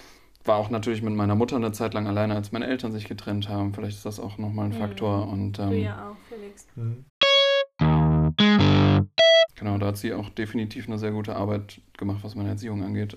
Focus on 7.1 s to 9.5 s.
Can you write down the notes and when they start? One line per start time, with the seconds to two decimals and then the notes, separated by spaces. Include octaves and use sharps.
7.23 C#5
7.81 D#2
8.40 G#3
8.59 G2 D3
9.19 E5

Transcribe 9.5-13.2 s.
Genau, da hat sie auch definitiv eine sehr gute Arbeit gemacht, was meine Erziehung angeht.